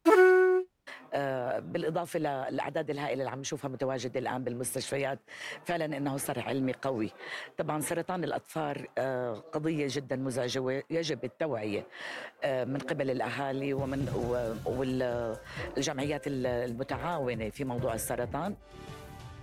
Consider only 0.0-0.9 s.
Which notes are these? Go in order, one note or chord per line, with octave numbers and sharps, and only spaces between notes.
E4
A4
F#4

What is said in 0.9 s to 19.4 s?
آه، بالإضافة للأعداد الهائلة اللي عم نشوفها متواجدة الآن بالمستشفيات فعلا إنه صرح علمي قوي. طبعا سرطان الأطفال آه، قضية جدا مزعجة ويجب التوعية آه، من قبل الأهالي ومن والجمعيات المتعاونة في موضوع السرطان.